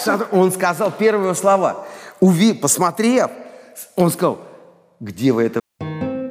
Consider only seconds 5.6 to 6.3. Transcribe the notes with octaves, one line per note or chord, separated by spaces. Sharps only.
D#3
C4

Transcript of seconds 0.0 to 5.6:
как шутка. он сказал первые слова. Уви, посмотрев, он сказал, где вы это